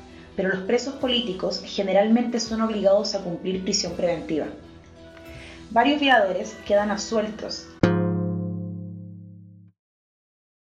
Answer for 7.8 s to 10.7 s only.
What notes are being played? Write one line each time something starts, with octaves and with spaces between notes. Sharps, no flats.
G#2 F3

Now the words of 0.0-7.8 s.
pero los presos políticos generalmente son obligados a cumplir prisión preventiva. Varios violadores quedan asueltos.